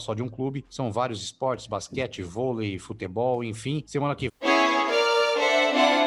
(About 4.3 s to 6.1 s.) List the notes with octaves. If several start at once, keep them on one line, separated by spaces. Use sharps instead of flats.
B3 C#4 E4 G#4 C#5
A#4 D5 F6
D4 A4 C5 E5 F#5
C4 D4 E4 F4 F#5